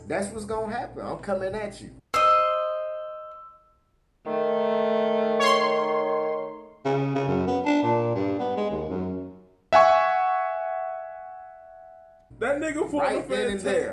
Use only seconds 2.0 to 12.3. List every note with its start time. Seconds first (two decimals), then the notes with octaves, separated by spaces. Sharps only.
2.14 C5 D#5 E6
4.26 D#3 A3
5.40 C#5 C6
6.85 C#3
7.15 C#3
7.28 F#2
7.47 B3
7.65 D4
7.83 A#2
8.15 G2
8.39 B3
8.57 G#3
8.71 D#2
8.89 F#2
9.73 E5 F#5 G#5 C#6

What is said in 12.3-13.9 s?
That nigga pulled Right a Fantasia.